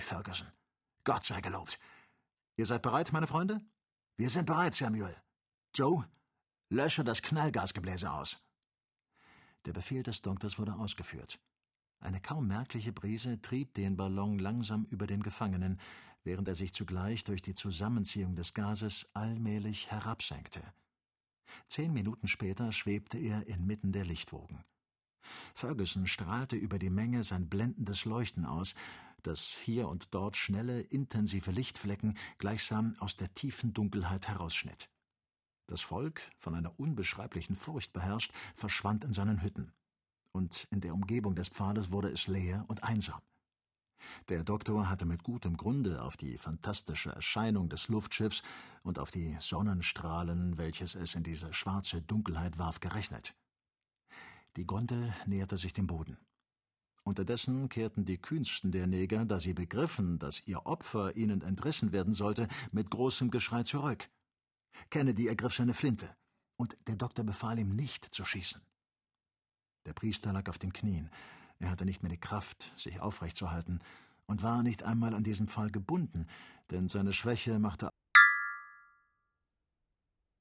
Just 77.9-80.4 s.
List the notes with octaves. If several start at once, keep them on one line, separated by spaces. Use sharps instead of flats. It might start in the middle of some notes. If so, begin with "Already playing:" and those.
D6 D#6 F6 G#6 A6 B6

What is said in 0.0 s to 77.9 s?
Ferguson. Gott sei gelobt. Ihr seid bereit, meine Freunde? Wir sind bereit, Samuel. Joe, lösche das Knallgasgebläse aus. Der Befehl des Doktors wurde ausgeführt. Eine kaum merkliche Brise trieb den Ballon langsam über den Gefangenen, während er sich zugleich durch die Zusammenziehung des Gases allmählich herabsenkte. Zehn Minuten später schwebte er inmitten der Lichtwogen. Ferguson strahlte über die Menge sein blendendes Leuchten aus, das hier und dort schnelle, intensive Lichtflecken gleichsam aus der tiefen Dunkelheit herausschnitt. Das Volk, von einer unbeschreiblichen Furcht beherrscht, verschwand in seinen Hütten und in der Umgebung des Pfades wurde es leer und einsam. Der Doktor hatte mit gutem Grunde auf die fantastische Erscheinung des Luftschiffs und auf die Sonnenstrahlen, welches es in diese schwarze Dunkelheit warf, gerechnet. Die Gondel näherte sich dem Boden. Unterdessen kehrten die kühnsten der Neger, da sie begriffen, dass ihr Opfer ihnen entrissen werden sollte, mit großem Geschrei zurück. Kennedy ergriff seine Flinte, und der Doktor befahl ihm nicht zu schießen. Der Priester lag auf den Knien. Er hatte nicht mehr die Kraft, sich aufrecht zu halten, und war nicht einmal an diesen Pfahl gebunden, denn seine Schwäche machte